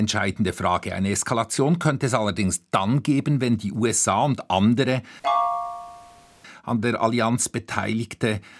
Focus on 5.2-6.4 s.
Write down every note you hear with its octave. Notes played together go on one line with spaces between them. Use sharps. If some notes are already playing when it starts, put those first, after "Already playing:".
E5 F5 G#5 A#5 C#6 D6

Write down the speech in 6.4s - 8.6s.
an der Allianz beteiligte